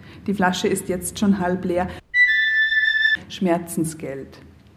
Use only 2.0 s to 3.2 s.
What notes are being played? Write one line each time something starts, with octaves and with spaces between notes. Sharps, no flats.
B6
A6